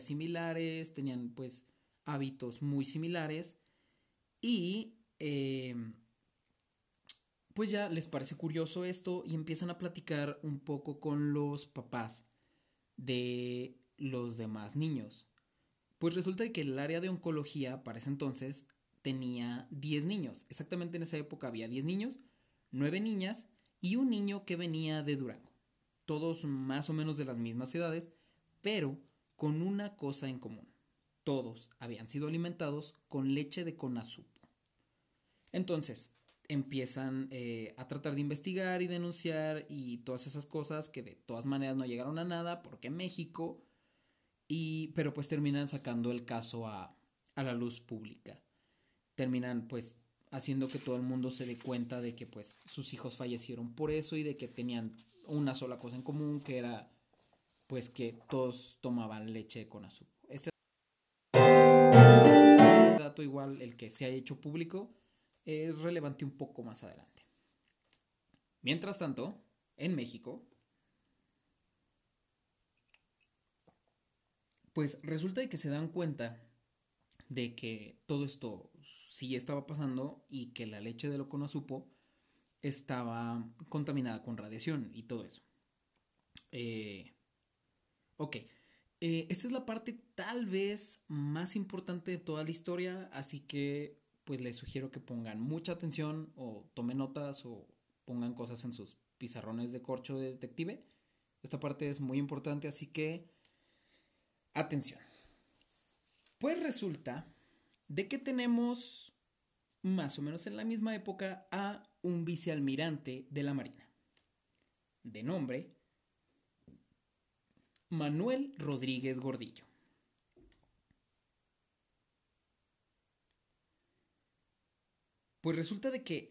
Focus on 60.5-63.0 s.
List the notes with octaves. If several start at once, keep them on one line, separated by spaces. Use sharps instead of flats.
D#2 B3 G4 C5
B2 G3 A#3 A4
D4 G4
E3 F#3 A3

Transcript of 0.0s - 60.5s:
similares, tenían pues hábitos muy similares y eh, pues ya les parece curioso esto y empiezan a platicar un poco con los papás de los demás niños. Pues resulta que el área de oncología para ese entonces tenía 10 niños. Exactamente en esa época había 10 niños, 9 niñas y un niño que venía de Durango. Todos más o menos de las mismas edades, pero con una cosa en común. Todos habían sido alimentados con leche de conazupo. Entonces, empiezan eh, a tratar de investigar y denunciar y todas esas cosas que de todas maneras no llegaron a nada porque México y pero pues terminan sacando el caso a, a la luz pública terminan pues haciendo que todo el mundo se dé cuenta de que pues sus hijos fallecieron por eso y de que tenían una sola cosa en común que era pues que todos tomaban leche con azúcar. Este